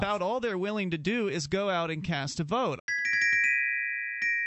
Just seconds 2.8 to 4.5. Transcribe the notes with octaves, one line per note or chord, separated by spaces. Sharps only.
G#6 B6
B6
A#6 D7
G#6 B6
A#6 D7
A#6 D7
B6 D#7
A#6 D7